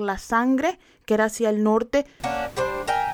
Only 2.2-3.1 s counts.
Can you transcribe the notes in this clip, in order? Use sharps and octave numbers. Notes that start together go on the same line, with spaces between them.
A#3 C#4 D4 F#4
G3 D4 C5
A#4 E5 G5 G#5